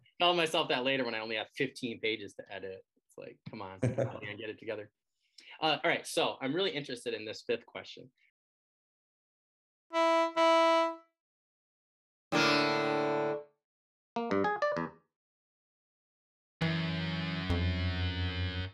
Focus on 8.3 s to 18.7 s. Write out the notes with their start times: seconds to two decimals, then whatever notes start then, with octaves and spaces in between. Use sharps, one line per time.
9.93 E4
10.37 E4
12.32 A2 D3 A#3
14.16 A#3
14.31 G2
14.44 G#4
14.62 D5
14.77 E2
16.62 F#2 E3
17.50 F2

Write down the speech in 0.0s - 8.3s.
tell myself that later when I only have 15 pages to edit. It's like, come on, get it together. Uh, all right, so I'm really interested in this fifth question.